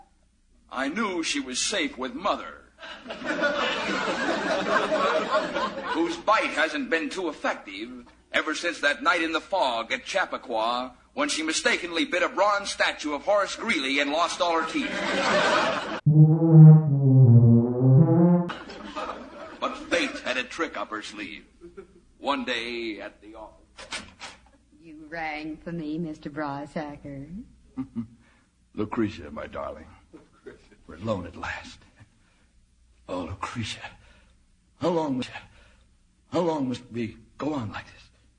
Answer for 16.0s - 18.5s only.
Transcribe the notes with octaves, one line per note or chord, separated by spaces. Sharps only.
D3
D#3
E3
D#3
C#3
C3
A#2
A#2
B2
C3
E3
F3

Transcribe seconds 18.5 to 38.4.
But fate had a trick up her sleeve. One day at the office. You rang for me, Mr. Brysacker. Lucretia, my darling. Lucretia. We're alone at last. Oh, Lucretia. How long must, how long must we go on like this?